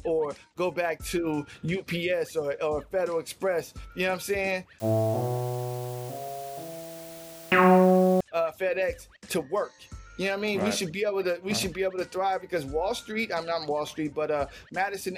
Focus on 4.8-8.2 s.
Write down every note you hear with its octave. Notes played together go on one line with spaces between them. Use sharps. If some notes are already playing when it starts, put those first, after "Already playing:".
Already playing: A2
B2
C#3
E3
F#3